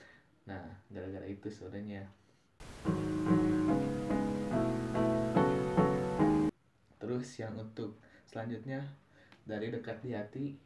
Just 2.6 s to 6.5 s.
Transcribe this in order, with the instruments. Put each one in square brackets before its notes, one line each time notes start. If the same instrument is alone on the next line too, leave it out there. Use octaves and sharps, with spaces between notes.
[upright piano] G#2 D#3 F#3
G#2 D#3 F#3
C#3 G#3 B3
C#3 G#3 B3
B2 A3 E4
B2 A3 E4
C#3 F#3 B3 F#4 A4
C#3 F#3 B3 F#4 A4
D#2 D#3 G#3 D#4 G#4